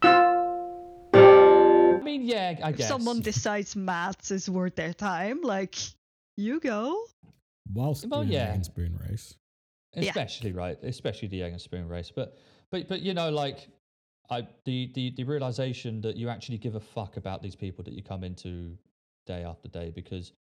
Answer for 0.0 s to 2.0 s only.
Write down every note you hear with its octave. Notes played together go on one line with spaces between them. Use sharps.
F4 E6
F2 F3 G3 G4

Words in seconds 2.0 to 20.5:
mean, yeah, I if guess. someone decides maths is worth their time, like you go. Whilst Well, doing yeah. the egg and spoon race. Yeah. especially right especially the egg and spoon race but but but you know like i the the, the realization that you actually give a fuck about these people that you come into day after day because